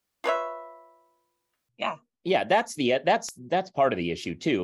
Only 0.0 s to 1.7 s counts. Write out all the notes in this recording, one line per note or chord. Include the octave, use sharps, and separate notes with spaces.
F4 B4 C#5 E5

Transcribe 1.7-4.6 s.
Yeah yeah that's the that's that's part of the issue too.